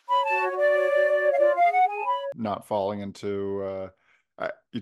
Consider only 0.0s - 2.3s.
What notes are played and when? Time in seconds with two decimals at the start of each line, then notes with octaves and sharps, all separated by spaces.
0.09 C#5 B5
0.25 A5
0.31 F#4
0.41 C#5
0.52 F#4
0.57 D5
0.73 C#5
0.95 F#4
1.17 C#5
1.32 F5
1.39 F4 D5
1.55 F5
1.61 G#4
1.72 F#5
1.83 G#4 G#5
1.96 A5
2.04 C#5 B5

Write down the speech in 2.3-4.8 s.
not falling into. Uh, I, you